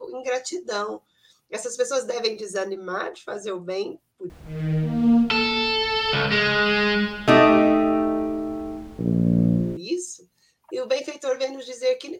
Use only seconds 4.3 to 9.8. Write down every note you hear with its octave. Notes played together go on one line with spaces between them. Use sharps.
D#3
A#3
A4
C#2
G#3
A3 D#4 G4
A#1